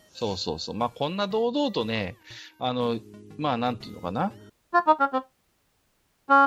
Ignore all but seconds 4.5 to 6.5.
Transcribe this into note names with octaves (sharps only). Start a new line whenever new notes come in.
F4
D#4
C#4
C4
C#4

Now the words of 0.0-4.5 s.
そうそうそう。まあ、こんな堂々とね、あの、まあ、なんていうのかな。